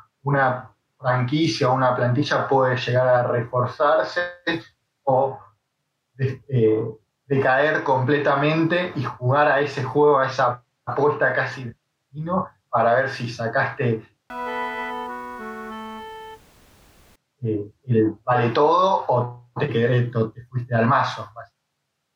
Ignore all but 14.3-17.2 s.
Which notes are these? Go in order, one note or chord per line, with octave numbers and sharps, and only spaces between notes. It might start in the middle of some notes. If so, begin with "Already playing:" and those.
Already playing: B3 B4 E5
A4
B3
F#4
A3
A4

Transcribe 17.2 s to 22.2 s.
eh, el vale todo o te, quedé, te fuiste al mazo.